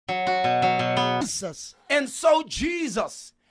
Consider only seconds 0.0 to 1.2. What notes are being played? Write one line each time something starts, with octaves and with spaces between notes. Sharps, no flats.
F#3
F#4
B2
F#3
B2
B3